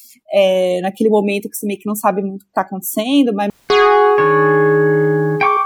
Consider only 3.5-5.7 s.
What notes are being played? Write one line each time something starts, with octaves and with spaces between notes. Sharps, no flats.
F#4 G#4
D#3 D4 C#5
G5 C#6 D6